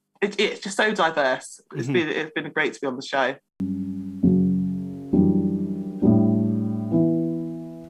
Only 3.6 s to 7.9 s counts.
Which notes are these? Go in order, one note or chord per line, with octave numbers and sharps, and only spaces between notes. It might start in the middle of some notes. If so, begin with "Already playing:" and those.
Already playing: G2 F#3 C#4
F#2 C#3 F#3
F#2 E3 G3 D4
A2 G3 D4
E3 B3 E4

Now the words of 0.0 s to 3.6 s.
it, it's just so diverse. It's mm-hmm. been it's been great to be on the show.